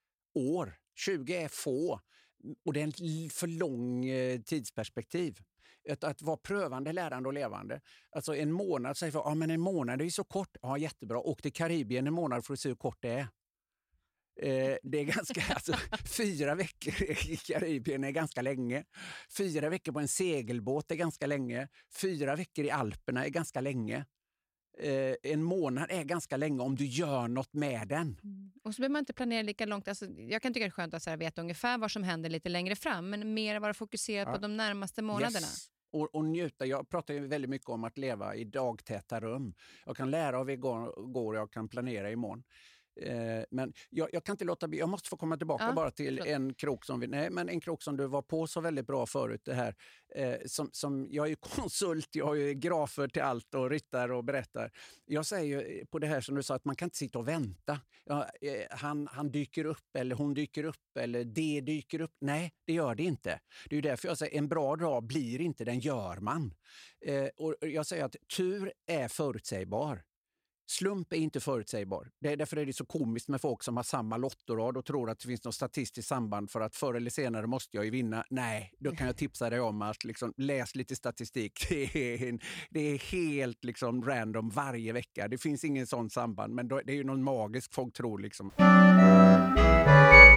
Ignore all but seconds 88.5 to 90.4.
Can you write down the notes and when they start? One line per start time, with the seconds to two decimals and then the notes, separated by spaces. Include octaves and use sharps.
88.59 F#3 C4 D4 D5
88.98 G2 E5
89.56 B1 E2 G#4 E5
89.86 D3 C#4 B4 D5
90.12 A1 G#4 C#7